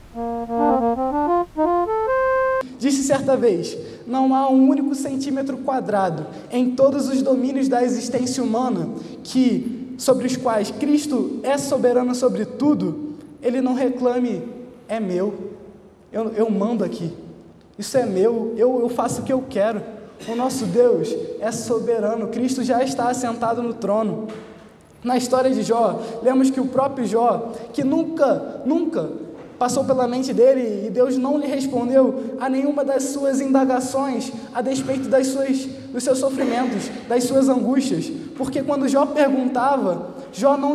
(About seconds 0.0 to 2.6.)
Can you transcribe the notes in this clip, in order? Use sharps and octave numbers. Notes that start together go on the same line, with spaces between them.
A#3
A#3
D4
C4
A#3
C4
D4
F4
D#4
F4
A4
C5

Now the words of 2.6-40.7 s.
disse certa vez: não há um único centímetro quadrado em todos os domínios da existência humana que, sobre os quais Cristo é soberano sobre tudo, ele não reclame, é meu, eu, eu mando aqui, isso é meu, eu, eu faço o que eu quero. O nosso Deus é soberano, Cristo já está assentado no trono. Na história de Jó, lemos que o próprio Jó, que nunca, nunca passou pela mente dele e Deus não lhe respondeu a nenhuma das suas indagações a despeito das suas, dos seus sofrimentos, das suas angústias, porque quando Jó perguntava, Jó não